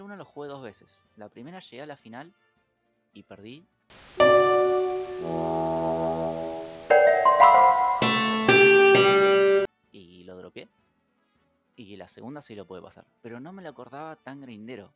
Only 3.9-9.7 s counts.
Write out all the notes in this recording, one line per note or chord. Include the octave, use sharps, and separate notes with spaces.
F#4 D5
E2
A#4 B4 C#5 D5 F#5 G5
E5
C6
F5 F#5 B5 C6 D6 E6
C5 F#5
A3
G4
G3